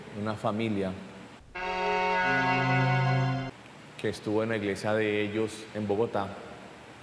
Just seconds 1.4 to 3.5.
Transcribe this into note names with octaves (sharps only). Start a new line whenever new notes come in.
F#3 G#4 E5 A#5
C3 F5 C6